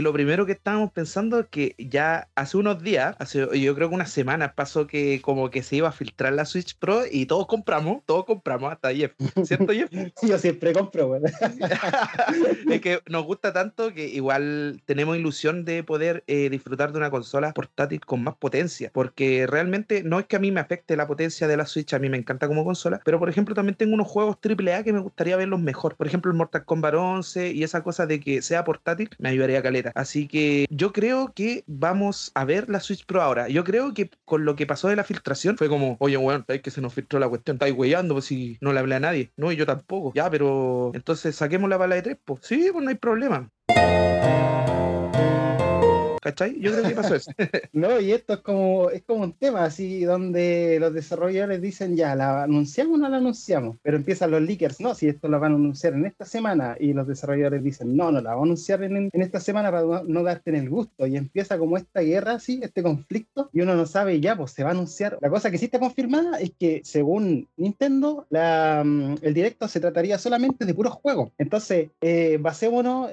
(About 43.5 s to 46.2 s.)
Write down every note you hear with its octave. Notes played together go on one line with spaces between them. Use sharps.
F5
F2 D#5
C3 D#3
F2
C3 D#3
F2 C5
A#4